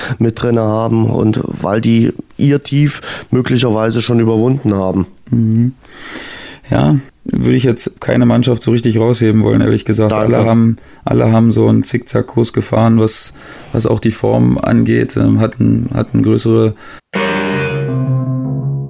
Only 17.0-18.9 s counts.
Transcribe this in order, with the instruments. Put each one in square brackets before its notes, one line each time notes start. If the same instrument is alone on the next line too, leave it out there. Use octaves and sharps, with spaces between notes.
[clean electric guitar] G3 [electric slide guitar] A#4 C#5
[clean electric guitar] G3
C#2
C#2
C3
C3
C3
C#2
C#2